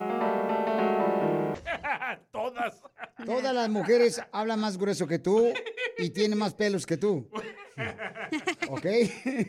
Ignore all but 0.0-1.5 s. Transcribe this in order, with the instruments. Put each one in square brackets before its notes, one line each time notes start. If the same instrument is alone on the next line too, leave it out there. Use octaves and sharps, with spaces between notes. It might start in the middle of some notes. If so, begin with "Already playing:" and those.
Already playing: [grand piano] F#3 G#3
A#3
G3 A3
G3 A3
A3
F#3 G#3
F3 G3
D#3 F3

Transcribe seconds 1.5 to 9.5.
Todas. Todas las mujeres hablan más grueso que tú y tienen más pelos que tú. ¿Ok?